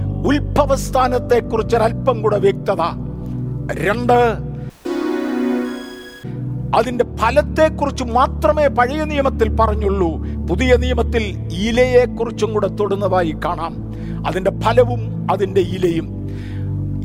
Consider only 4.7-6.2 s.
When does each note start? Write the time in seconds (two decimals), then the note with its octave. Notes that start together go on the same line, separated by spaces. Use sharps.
4.85 B3 C#4 D#4 F4 F#4 B4
5.64 G#6